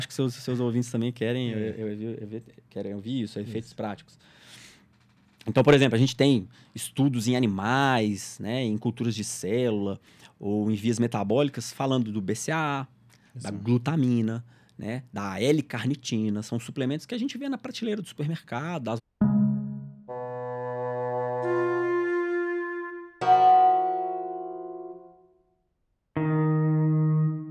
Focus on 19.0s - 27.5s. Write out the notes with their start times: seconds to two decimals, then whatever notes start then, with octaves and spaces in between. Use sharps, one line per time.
19.21 C#3 G#3
20.09 B2
21.42 F4
23.21 F3 E4 F#4 A#4
26.17 D#3